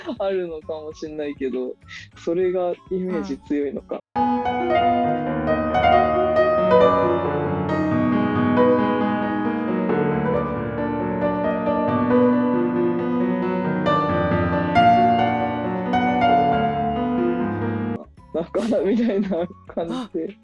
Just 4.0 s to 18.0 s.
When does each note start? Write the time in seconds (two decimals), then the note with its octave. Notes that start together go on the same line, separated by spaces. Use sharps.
4.16 B3 G#5
4.37 B3
4.45 F#5
4.60 F4
4.70 D#5
4.75 F5
4.81 B3
5.04 D#3
5.26 D#2
5.47 D#3 D#5
5.70 D#2 F#5
5.83 F5
5.92 F#4 D#5
6.14 F#4
6.36 F#4 D#5
6.58 F#3
6.71 B4
6.81 F#2 D5
7.02 F3
7.25 D3
7.46 F#2
7.69 D#4
7.91 B2
8.12 G#3
8.35 B2
8.57 D#4 B4
8.78 G#3
9.01 G#3
9.22 D#4
9.45 A#3
9.68 F#3
9.89 D3
10.11 D2
10.25 B4
10.33 A#3 D5
10.55 A#2
10.78 D4
11.00 F#3
11.21 D4 D5
11.44 A#3 D#5
11.66 D4 D5
11.88 B2 D5
12.10 B3 B4
12.32 D4
12.53 F3
12.76 F3
12.99 B3
13.20 F#3
13.42 F#3
13.64 D#3
13.86 D4 D5
14.09 F2
14.31 F2
14.52 D4
14.75 A#2 F5
14.97 F#4
15.18 D4 F#5
15.41 D4
15.64 F#3
15.86 B3
15.93 F#5
16.07 D4
16.21 F5
16.29 D3
16.51 D2 F5
16.74 D2
16.96 B3
17.18 F3
17.40 G#2
17.61 A#3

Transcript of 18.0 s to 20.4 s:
なんかみたいな感じで。